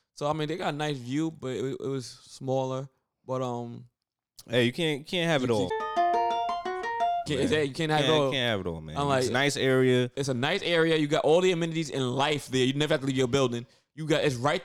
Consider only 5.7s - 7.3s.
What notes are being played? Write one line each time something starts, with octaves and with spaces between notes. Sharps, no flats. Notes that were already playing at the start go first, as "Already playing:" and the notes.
Already playing: A4
D#5
F4
A#4
F5
C6
F#4
A#4
F5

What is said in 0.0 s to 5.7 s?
So I mean, they got a nice view, but it, it was smaller. But um, Hey, you can't can't have it You- you all.